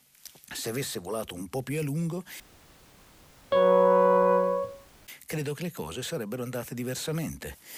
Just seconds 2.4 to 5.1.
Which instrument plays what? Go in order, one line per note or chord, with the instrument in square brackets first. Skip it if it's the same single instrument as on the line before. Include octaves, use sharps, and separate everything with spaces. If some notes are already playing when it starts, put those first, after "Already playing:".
[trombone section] F#3 B4 [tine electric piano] C#5 C#6